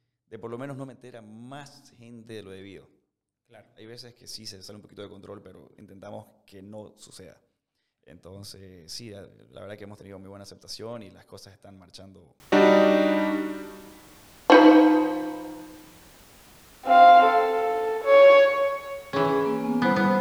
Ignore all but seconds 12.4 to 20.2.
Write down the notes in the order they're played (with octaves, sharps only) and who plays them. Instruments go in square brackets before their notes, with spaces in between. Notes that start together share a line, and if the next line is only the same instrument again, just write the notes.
[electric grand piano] G3 D4 D#4 F#4
[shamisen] F3 D#4 B4
[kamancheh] C4 F5
A4
C#5
[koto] E3 C#4 [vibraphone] G#4
[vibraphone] A#3
B3 G#5
[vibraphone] G3 E4 C5 [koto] B3
[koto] B3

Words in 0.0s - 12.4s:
de por lo menos no meter a más gente de lo debido. Claro. Hay veces que sí se sale un poquito de control, pero intentamos que no suceda. Entonces, sí, la verdad que hemos tenido muy buena aceptación y las cosas están marchando